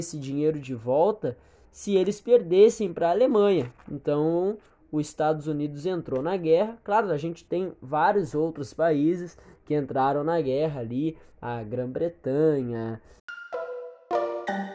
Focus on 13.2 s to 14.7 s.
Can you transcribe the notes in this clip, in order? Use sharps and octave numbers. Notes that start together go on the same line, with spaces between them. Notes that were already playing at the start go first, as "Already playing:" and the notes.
F6
B4 E5
F4 A#4 D5
G3 G5 F#6 A6 A#6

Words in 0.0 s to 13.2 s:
esse dinheiro de volta se eles perdessem para a Alemanha. Então os Estados Unidos entrou na guerra. Claro, a gente tem vários outros países que entraram na guerra ali, a Grã-Bretanha,